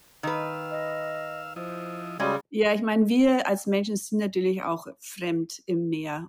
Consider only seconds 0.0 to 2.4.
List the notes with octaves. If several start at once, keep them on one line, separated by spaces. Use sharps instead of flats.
D#3 B4 F5 E6
D#5
F3 E4 C5 D#5
C#3 G3 G#3 F#4